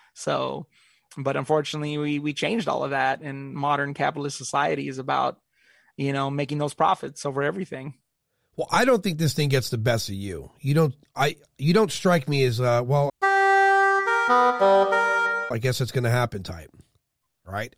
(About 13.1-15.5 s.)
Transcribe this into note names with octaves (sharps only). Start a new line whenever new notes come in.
G4
A#4
B3
G3
A#4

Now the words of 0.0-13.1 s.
So, but unfortunately, we we changed all of that, and modern capitalist society is about you know making those profits over everything. Well, I don't think this thing gets the best of you. You don't. I. You don't strike me as uh, well.